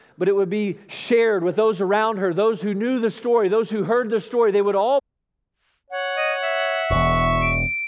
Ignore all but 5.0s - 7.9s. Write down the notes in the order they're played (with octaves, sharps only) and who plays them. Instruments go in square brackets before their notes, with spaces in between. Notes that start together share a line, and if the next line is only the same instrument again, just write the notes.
[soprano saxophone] C#5 [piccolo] F#5
[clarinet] D#5
E5
[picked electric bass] E1 E2 [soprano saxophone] C#6
[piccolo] D7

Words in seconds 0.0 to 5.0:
but it would be shared with those around her, those who knew the story, those who heard the story. They would all